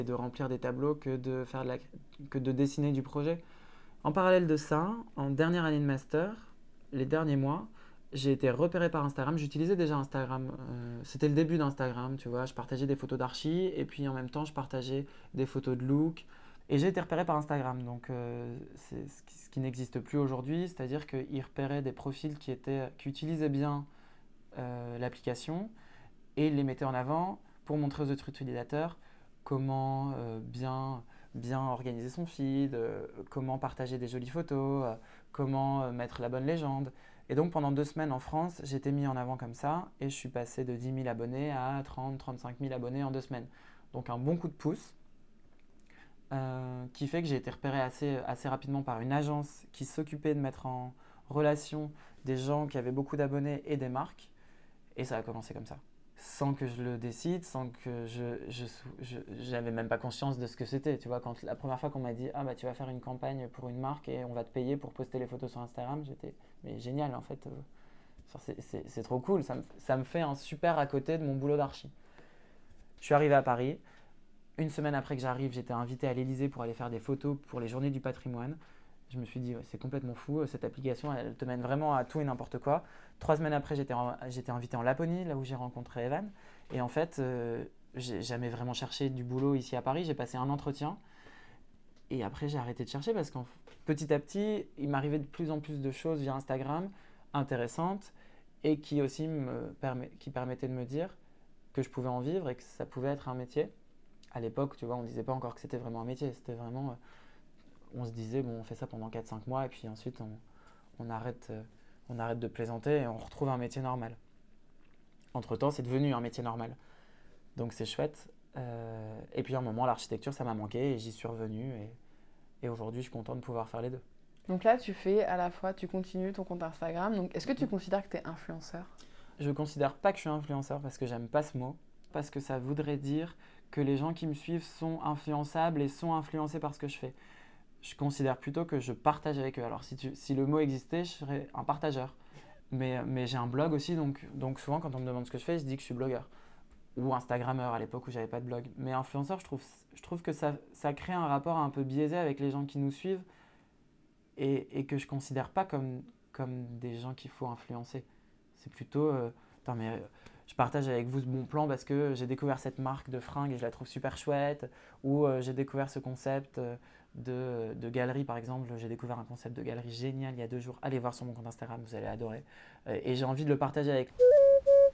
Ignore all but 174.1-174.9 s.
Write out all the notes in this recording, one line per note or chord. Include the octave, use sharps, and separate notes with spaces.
B4
D5
C#5
C#5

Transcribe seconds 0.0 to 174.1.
de remplir des tableaux que de, faire de la, que de dessiner du projet. En parallèle de ça, en dernière année de master, les derniers mois, j'ai été repéré par Instagram. J'utilisais déjà Instagram. Euh, c'était le début d'Instagram, tu vois. Je partageais des photos d'archi et puis en même temps, je partageais des photos de look. Et j'ai été repéré par Instagram, donc euh, c'est ce qui, n'existe plus aujourd'hui, c'est-à-dire qu'il repérait des profils qui, étaient, qui utilisaient bien euh, l'application et les mettaient en avant pour montrer aux autres utilisateurs comment bien, bien organiser son feed, comment partager des jolies photos, comment mettre la bonne légende. Et donc pendant deux semaines en France, j'étais mis en avant comme ça et je suis passé de 10 000 abonnés à 30, 35 000 abonnés en deux semaines. Donc un bon coup de pouce. Euh, qui fait que j'ai été repéré assez, assez rapidement par une agence qui s'occupait de mettre en relation des gens qui avaient beaucoup d'abonnés et des marques. Et ça a commencé comme ça. Sans que je le décide, sans que je, je, même pas conscience de ce que c'était. Tu vois, quand la première fois qu'on m'a dit ah bah tu vas faire une campagne pour une marque et on va te payer pour poster les photos sur Instagram, j'étais mais génial en fait. Euh, c'est trop cool. Ça me, ça me fait un super à côté de mon boulot d'archi. Je suis arrivé à Paris. Une semaine après que j'arrive, j'étais invité à l'Elysée pour aller faire des photos pour les journées du patrimoine. Je me suis dit, c'est complètement fou, cette application, elle te mène vraiment à tout et n'importe quoi. Trois semaines après, j'étais, invité en Laponie, là où j'ai rencontré Evan. Et en fait, euh, j'ai jamais vraiment cherché du boulot ici à Paris. J'ai passé un entretien. Et après, j'ai arrêté de chercher parce qu'en petit à petit, il m'arrivait de plus en plus de choses via Instagram intéressantes et qui aussi me qui permettaient de me dire que je pouvais en vivre et que ça pouvait être un métier à l'époque, tu vois, on ne disait pas encore que c'était vraiment un métier. C'était vraiment. Euh, on se disait, bon, on fait ça pendant 4-5 mois et puis ensuite on, arrête, euh, on arrête de plaisanter et on retrouve un métier normal. Entre-temps, c'est devenu un métier normal. Donc c'est chouette. Euh, et puis à un moment, l'architecture, ça m'a manqué et j'y suis revenu. Et, et aujourd'hui, je suis content de pouvoir faire les deux. Donc là, tu fais à la fois, tu continues ton compte Instagram. Donc est-ce que tu considères que tu es influenceur? Je ne considère pas que je suis influenceur parce que j'aime pas ce mot. Parce que ça voudrait dire que les gens qui me suivent sont influençables et sont influencés par ce que je fais. Je considère plutôt que je partage avec eux. Alors si, le mot existait, je serais un partageur. Mais, j'ai un blog aussi, donc, souvent quand on me demande ce que je fais, je dis que je suis blogueur. Ou Instagrammeur à l'époque où j'avais pas de blog. Mais influenceur, je trouve, que ça, crée un rapport un peu biaisé avec les gens qui nous suivent et, que je considère pas comme, comme des gens qu'il faut influencer. C'est plutôt... Euh, mais je partage avec vous ce bon plan parce que j'ai découvert cette marque de fringues et je la trouve super chouette. Ou euh, j'ai découvert ce concept euh, de, galerie, par exemple. J'ai découvert un concept de galerie génial il y a deux jours. Allez voir sur mon compte Instagram, vous allez adorer. Euh, et j'ai envie de le partager avec